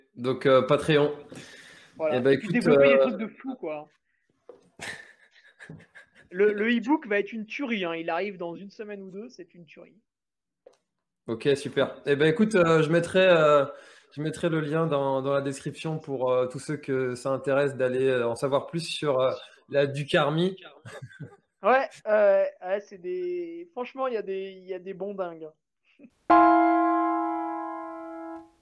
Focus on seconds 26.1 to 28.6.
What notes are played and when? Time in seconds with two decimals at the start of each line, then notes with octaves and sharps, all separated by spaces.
26.30 E4 F5 G#5 C6